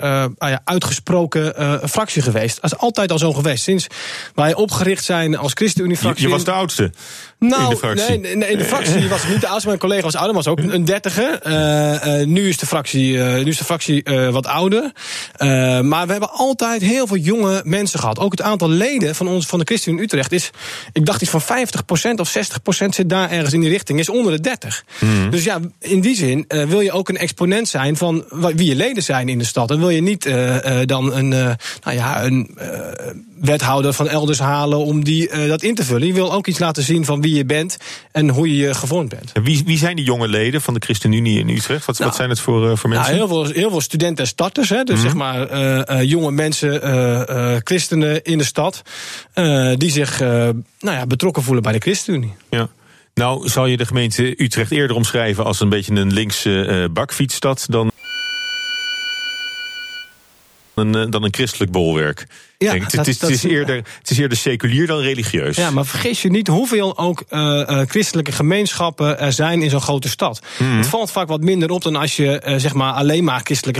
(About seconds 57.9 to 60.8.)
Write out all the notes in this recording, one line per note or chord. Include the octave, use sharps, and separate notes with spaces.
F#6 D7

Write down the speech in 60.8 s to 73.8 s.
een, dan een christelijk bolwerk? Ja, Denk, het, dat- is, dat het, is is- eerder, het is eerder seculier dan religieus. Ja, maar vergis je niet hoeveel ook eh, eh, christelijke gemeenschappen er zijn in zo'n grote stad. Het valt vaak wat minder op dan als je eh, zeg maar alleen maar christelijke